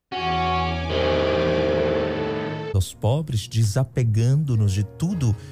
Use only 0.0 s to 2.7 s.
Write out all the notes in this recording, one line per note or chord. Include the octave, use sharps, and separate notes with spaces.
E2 C#4 F#4 G#5 D6
C2 A2 D#3
A4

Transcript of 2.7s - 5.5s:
aos pobres, desapegando-nos de tudo